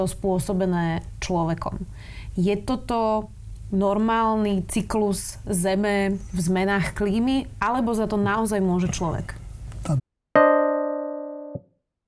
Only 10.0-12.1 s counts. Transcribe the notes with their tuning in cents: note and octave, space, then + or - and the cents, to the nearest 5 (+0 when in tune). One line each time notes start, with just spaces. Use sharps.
D4 +0 C5 +0 D#5 -5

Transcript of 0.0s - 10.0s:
spôsobené človekom. Je toto normálny cyklus Zeme v zmenách klímy, alebo za to naozaj môže človek? Tak